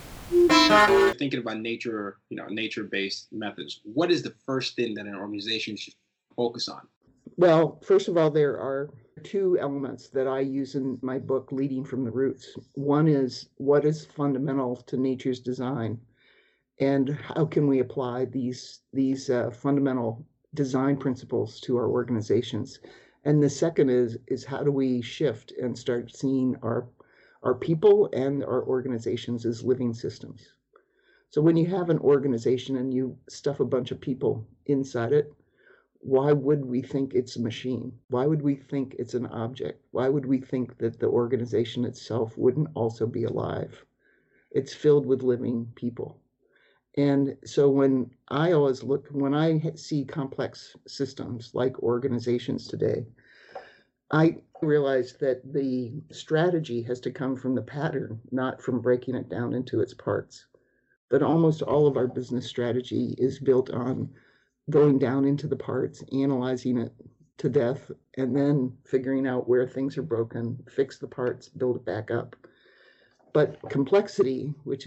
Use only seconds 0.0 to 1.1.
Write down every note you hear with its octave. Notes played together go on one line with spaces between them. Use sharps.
F4
C4 D#4 E4
C3 G#3
A2 G4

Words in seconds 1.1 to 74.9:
thinking about nature, you know, nature-based methods, what is the first thing that an organization should focus on? Well, first of all, there are two elements that I use in my book, Leading from the Roots. One is what is fundamental to nature's design, and how can we apply these these uh, fundamental design principles to our organizations. And the second is is how do we shift and start seeing our our people and our organizations as living systems. So when you have an organization and you stuff a bunch of people inside it, why would we think it's a machine? Why would we think it's an object? Why would we think that the organization itself wouldn't also be alive? It's filled with living people. And so when I always look, when I see complex systems like organizations today, I realize that the strategy has to come from the pattern, not from breaking it down into its parts. But almost all of our business strategy is built on going down into the parts, analyzing it to death, and then figuring out where things are broken, fix the parts, build it back up. But complexity, which